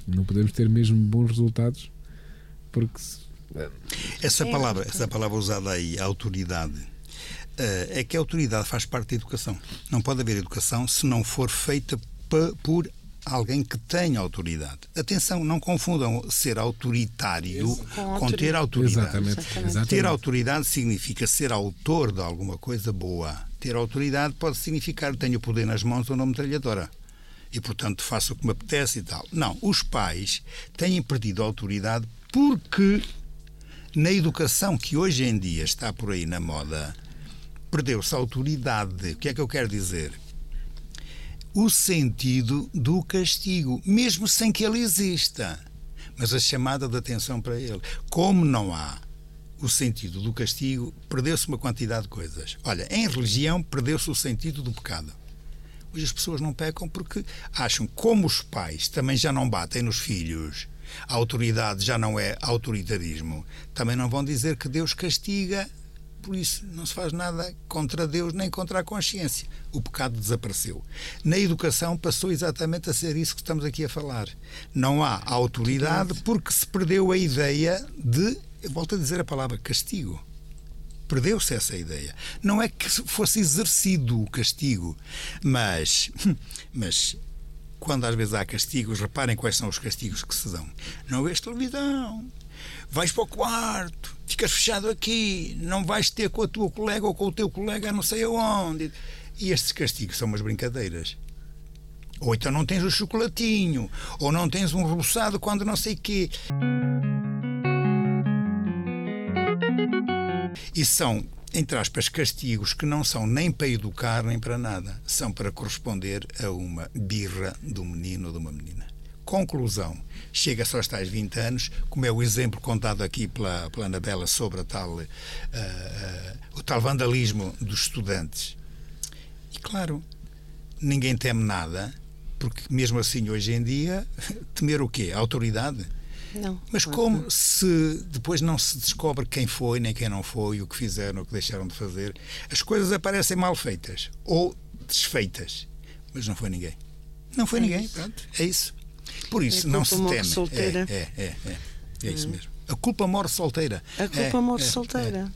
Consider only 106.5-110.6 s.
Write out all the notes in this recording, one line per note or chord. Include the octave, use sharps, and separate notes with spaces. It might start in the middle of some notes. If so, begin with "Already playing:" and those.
Already playing: C#3
B3
C#3
G#3
C#3
B3
C#3 F#4
G#3
C#3
G#3
F#2
F3
B3
G#3
F#2
F#4
F3 G#4
A#4
B3
G#4
G#3 F#4
F#2 F#4
F3